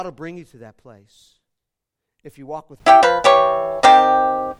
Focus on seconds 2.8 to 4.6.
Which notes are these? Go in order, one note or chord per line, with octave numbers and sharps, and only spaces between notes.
E4 G4 G5
F3 B4
E3 G4 C#5
D#3 C4 G4